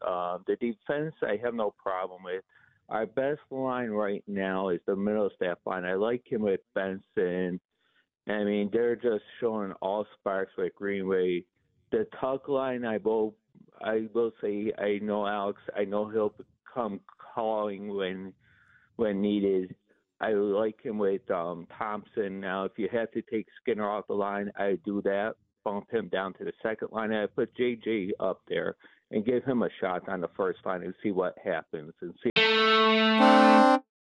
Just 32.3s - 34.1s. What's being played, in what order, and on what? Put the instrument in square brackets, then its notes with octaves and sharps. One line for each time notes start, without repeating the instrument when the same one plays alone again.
[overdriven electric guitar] A3
[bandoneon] C4 D4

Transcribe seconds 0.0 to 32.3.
Uh, the defense, I have no problem with. Our best line right now is the Mittelstadt line. I like him with Benson. I mean, they're just showing all sparks with Greenway the Tuch line, I will, I will say, I know Alex. I know he'll come calling when, when needed. I like him with um, Thompson. Now, if you have to take Skinner off the line, I do that. Bump him down to the second line. I put JJ up there and give him a shot on the first line and see what happens and see